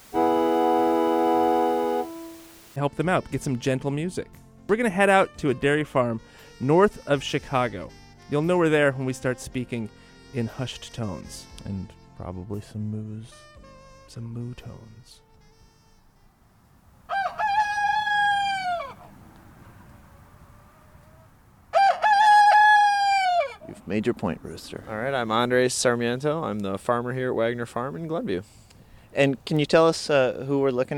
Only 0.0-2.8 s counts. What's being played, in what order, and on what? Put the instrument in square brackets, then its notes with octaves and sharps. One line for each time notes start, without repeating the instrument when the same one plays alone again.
[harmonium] B3 G#4 F#5 [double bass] E4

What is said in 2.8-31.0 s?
help them out. Get some gentle music. We're going to head out to a dairy farm north of Chicago. You'll know we're there when we start speaking in hushed tones. and probably some moos. Some moo tones. You've made your point, Rooster. All right, I'm Andres Sarmiento. I'm the farmer here at Wagner Farm in Glenview. And can you tell us uh, who we're looking